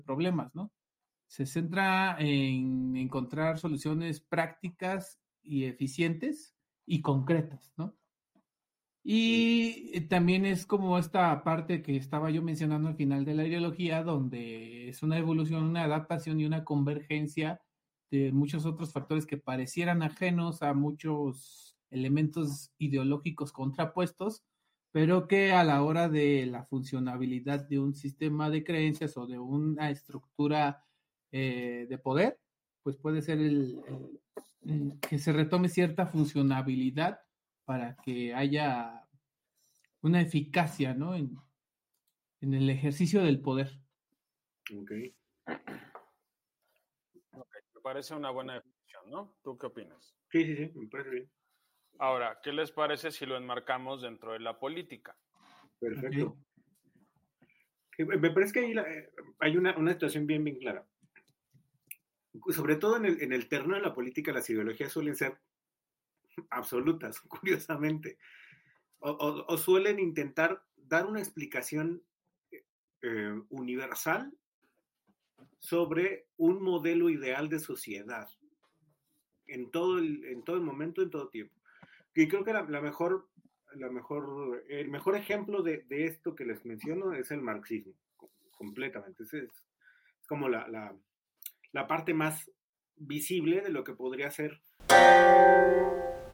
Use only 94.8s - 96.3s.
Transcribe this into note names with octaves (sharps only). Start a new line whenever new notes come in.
F3 F#3 G4